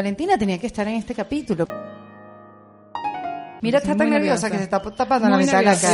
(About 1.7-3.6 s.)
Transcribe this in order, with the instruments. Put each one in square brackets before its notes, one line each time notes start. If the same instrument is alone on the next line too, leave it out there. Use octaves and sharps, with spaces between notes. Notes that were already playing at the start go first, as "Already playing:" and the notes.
Already playing: [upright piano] G#2 F3 A#3 D5 D#5
A#5
G#5
F#5
F5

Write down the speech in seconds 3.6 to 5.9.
Mira, está tan nerviosa, nerviosa. que se está tapando la mitad de la cara.